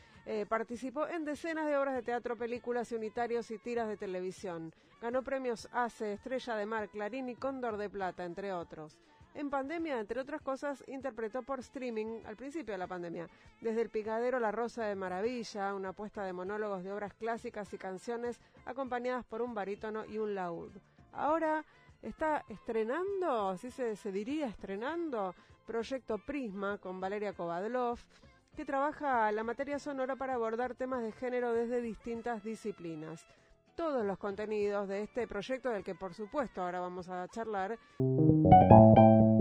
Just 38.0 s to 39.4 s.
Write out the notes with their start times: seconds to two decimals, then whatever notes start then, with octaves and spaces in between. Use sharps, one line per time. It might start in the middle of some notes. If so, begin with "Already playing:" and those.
Already playing: C3
38.18 D#3
38.45 F#2
38.52 F#5
38.61 G5
38.70 A2 G#5
38.96 A2 G5